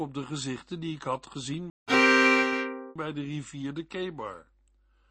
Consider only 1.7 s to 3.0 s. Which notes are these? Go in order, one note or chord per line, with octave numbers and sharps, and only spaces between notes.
C4 G4 A#4